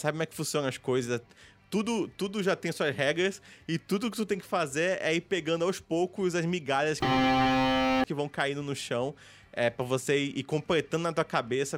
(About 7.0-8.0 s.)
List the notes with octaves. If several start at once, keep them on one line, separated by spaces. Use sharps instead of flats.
C4 G4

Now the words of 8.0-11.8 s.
que vão caindo no chão é para você ir, completando na tua cabeça